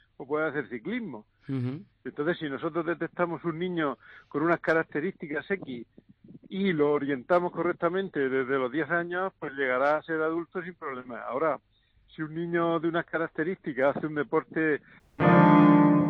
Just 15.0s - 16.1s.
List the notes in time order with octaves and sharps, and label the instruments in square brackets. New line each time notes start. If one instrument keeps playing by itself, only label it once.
[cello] D3 G#3 [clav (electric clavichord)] D#3 F3 D4